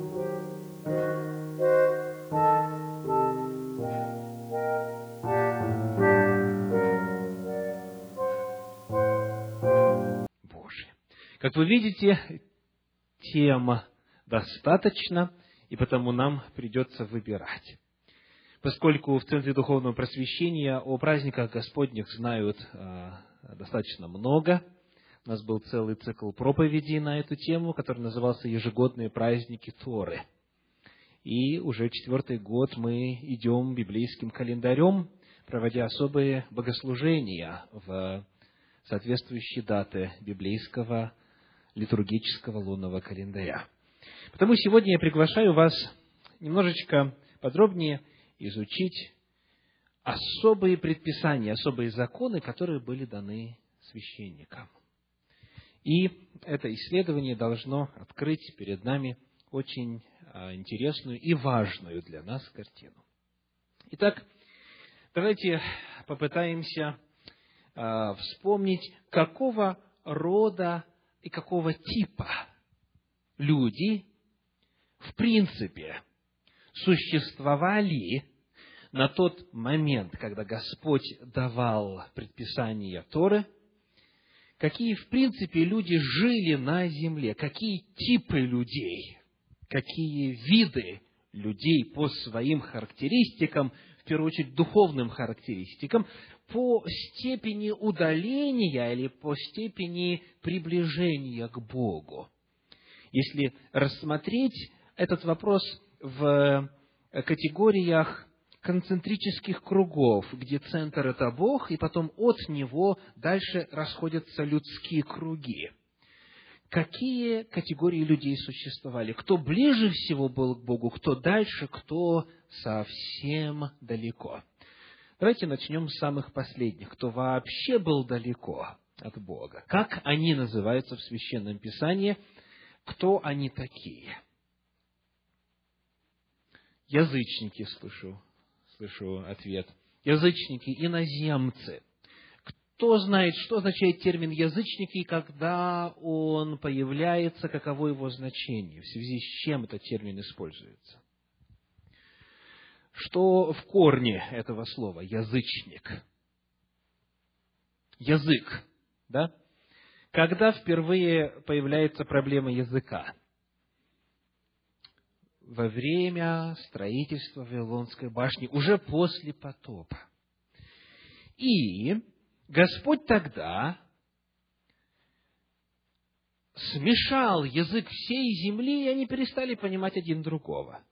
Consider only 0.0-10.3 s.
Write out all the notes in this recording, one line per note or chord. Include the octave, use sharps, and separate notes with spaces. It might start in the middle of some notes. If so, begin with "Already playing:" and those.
Already playing: D#3 F#3
F#3 G4 C5 G5
D#3 F#4 C5 D#5
F#4 C5 D#5
D#3 A4 D#5 A5
C3 A4 D#5 A5
A#2 A#4 D#5 G5
A#4 D#5 G5
A#2 G4 D5 F#5 A5
A2
G2 G4 D5 F#5 A5
F#2 A#4 D5 F#5
A#4 D5 F#5
C5 F#5 C6
A2 C5 F#5 C6
A#2 G4 C5 G5
G2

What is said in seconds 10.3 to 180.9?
Божие. Как вы видите, тема достаточно и потому нам придется выбирать. Поскольку в Центре Духовного Просвещения о праздниках Господних знают э, достаточно много, у нас был целый цикл проповедей на эту тему, который назывался «Ежегодные праздники Торы». И уже четвертый год мы идем библейским календарем, проводя особые богослужения в соответствующие даты библейского литургического лунного календаря. Потому сегодня я приглашаю вас немножечко подробнее изучить особые предписания, особые законы, которые были даны священникам. И это исследование должно открыть перед нами очень а, интересную и важную для нас картину. Итак, давайте попытаемся а, вспомнить, какого рода и какого типа люди в принципе существовали на тот момент, когда Господь давал предписания Торы, какие, в принципе, люди жили на земле, какие типы людей, какие виды людей по своим характеристикам, в первую очередь духовным характеристикам, по степени удаления или по степени приближения к Богу. Если рассмотреть этот вопрос в категориях концентрических кругов, где центр– это Бог, и потом от него дальше расходятся людские круги. Какие категории людей существовали? Кто ближе всего был к Богу, кто дальше, кто совсем далеко. Давайте начнем с самых последних, кто вообще был далеко от Бога. Как они называются в Священном Писании– кто они такие? Язычники, слышу, слышу ответ. Язычники, иноземцы. Кто знает, что означает термин язычники и когда он появляется, каково его значение, в связи с чем этот термин используется? Что в корне этого слова язычник? Язык, да? Когда впервые появляется проблема языка? Во время строительства Вавилонской башни, уже после потопа. И Господь тогда смешал язык всей земли, и они перестали понимать один другого.